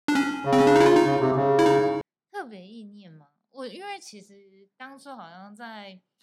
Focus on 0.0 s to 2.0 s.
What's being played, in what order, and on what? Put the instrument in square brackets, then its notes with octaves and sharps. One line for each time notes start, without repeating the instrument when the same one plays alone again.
[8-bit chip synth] D4
C#4
[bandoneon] C#3
[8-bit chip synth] C4
C#4
D4
D#4 E4
F4
D#4
[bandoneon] C#3
C3
C#3
[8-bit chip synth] E4
D#4